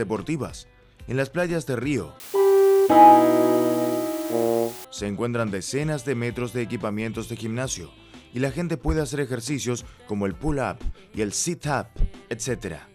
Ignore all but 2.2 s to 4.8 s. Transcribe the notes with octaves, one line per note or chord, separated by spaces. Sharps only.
G4 B5
B2 D#4 E4 F#4 D#5 G#5
A#2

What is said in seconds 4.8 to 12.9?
se encuentran decenas de metros de equipamientos de gimnasio y la gente puede hacer ejercicios como el pull-up y el sit-up, etc.